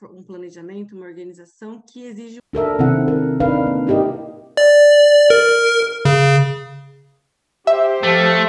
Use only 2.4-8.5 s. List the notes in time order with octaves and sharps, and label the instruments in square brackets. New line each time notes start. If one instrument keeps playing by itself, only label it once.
[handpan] D4 A4 A#4 E5
C3 D#3 C4 E4 F#5
A#4
D4 D#4 A#4 B4 F5
A#3
D#4 E4 G4 A#4 D#5
[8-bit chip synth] D5
A#4
C#3
[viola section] G4 C5 [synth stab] E5
[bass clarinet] F3 [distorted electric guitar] A3